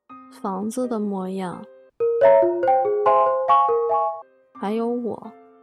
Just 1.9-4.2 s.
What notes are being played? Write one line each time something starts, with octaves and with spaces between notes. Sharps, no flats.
A#4
C#5 E5 A#5
F4
C5 G5
G#4
C5 E5 G#5 C6
C5
F5 G#5 C#6
A#4
E5 G#5 C#6